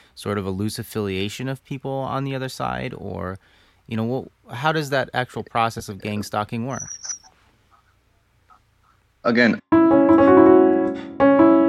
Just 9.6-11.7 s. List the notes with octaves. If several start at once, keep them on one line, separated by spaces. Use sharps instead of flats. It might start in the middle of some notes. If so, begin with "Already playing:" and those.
E4
C#4
E4
C#4
F#4
E4
F#4
C#4
E4